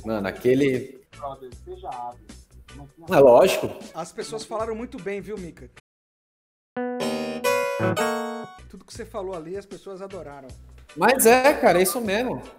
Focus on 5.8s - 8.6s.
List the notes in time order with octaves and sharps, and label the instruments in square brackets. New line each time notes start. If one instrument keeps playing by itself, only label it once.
[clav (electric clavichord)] B3
[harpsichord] D#2 D#4
B4 C#5 F5
[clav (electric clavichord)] A2 E3 F#3
[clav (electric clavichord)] A#3 A4 D#5 [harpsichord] F#5 C#6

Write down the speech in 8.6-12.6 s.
Tudo que você falou ali, as pessoas adoraram. Mas é, cara, é isso mesmo.